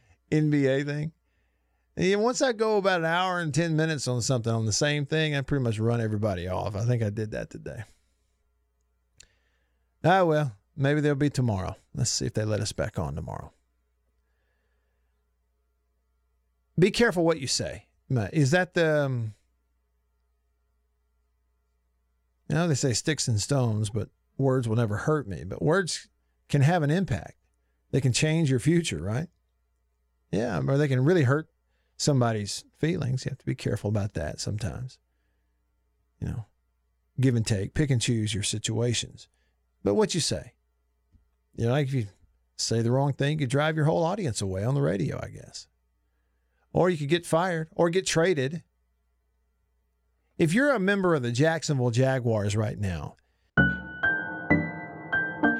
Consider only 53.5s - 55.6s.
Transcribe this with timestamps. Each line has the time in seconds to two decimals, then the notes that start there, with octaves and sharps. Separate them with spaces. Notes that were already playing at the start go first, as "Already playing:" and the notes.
53.57 D2 C#3 F#3 A#3 C#4 F#6
54.03 G6
54.50 F#2 E3 G3 A#3 D4 B6
55.13 G6
55.43 A#3 D4 G6